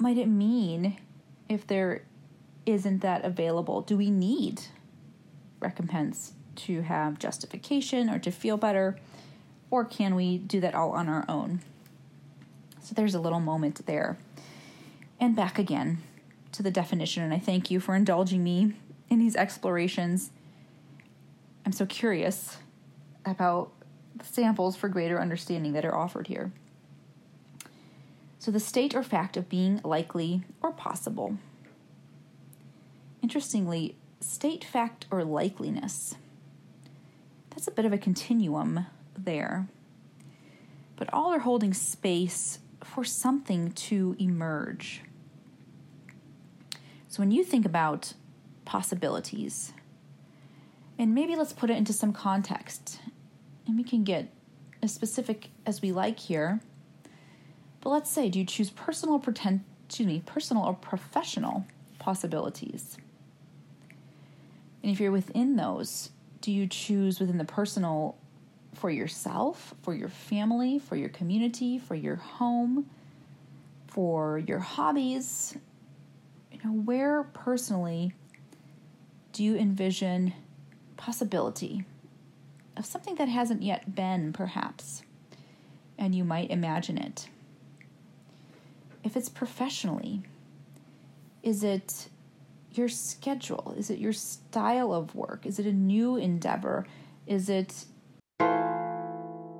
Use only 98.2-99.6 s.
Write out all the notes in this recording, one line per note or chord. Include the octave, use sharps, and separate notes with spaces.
E3 A3 F4 C5